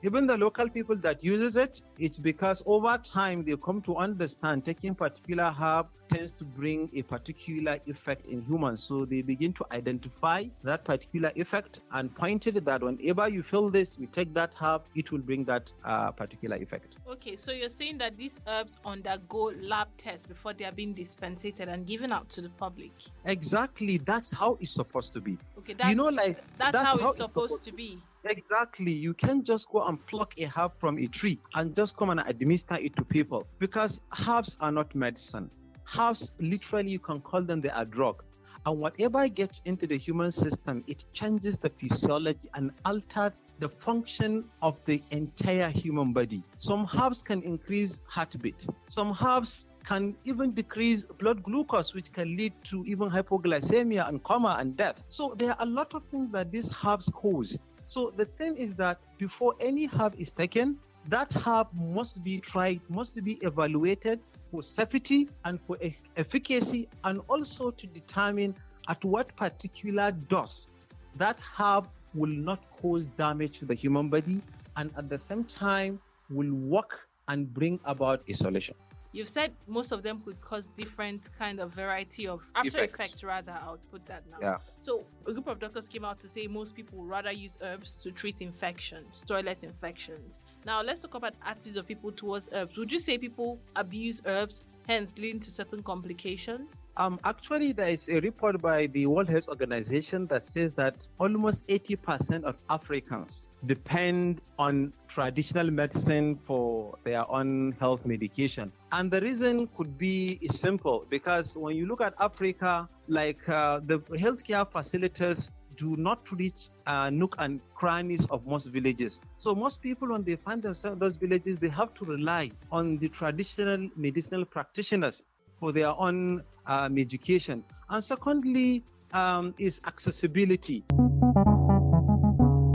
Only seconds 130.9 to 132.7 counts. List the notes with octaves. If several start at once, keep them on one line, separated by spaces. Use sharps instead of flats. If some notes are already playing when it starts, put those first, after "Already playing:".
Already playing: D#2 C#3
B3
B3
G3
E2 C#3 G#3
G3
E3
G#3
G#3
D#2 C#3 B3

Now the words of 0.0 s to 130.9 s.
Even the local people that uses it, it's because over time they come to understand taking particular herb tends to bring a particular effect in humans. So they begin to identify that particular effect and pointed that whenever you feel this, you take that herb, it will bring that uh, particular effect. Okay, so you're saying that these herbs undergo lab tests before they are being dispensated and given out to the public. Exactly, that's how it's supposed to be. Okay, that's, you know, like that's, that's how, how, it's supposed, supposed to be. Exactly. You can't just go and pluck a herb from a tree and just come and administer it to people because herbs are not medicine. Herbs, literally, you can call them they are drug. And whatever gets into the human system, it changes the physiology and alters the function of the entire human body. Some herbs can increase heartbeat. Some herbs can even decrease blood glucose, which can lead to even hypoglycemia and coma and death. So there are a lot of things that these herbs cause. So the thing is that before any herb is taken, that herb must be tried, must be evaluated for safety and for e- efficacy, and also to determine at what particular dose that herb will not cause damage to the human body and at the same time will work and bring about a solution. You've said most of them could cause different kind of variety of after effects, effects rather. I would put that now. Yeah. So a group of doctors came out to say most people would rather use herbs to treat infections, toilet infections. Now let's talk about attitudes of people towards herbs. Would you say people abuse herbs hence leading to certain complications? Um, actually, there is a report by the World Health Organization that says that almost 80% of Africans depend on traditional medicine for their own health medication. And the reason could be simple because when you look at Africa, like uh, the healthcare facilities do not reach uh, nook and crannies of most villages. So most people, when they find themselves in those villages, they have to rely on the traditional medicinal practitioners for their own uh, education. And secondly, um, is accessibility.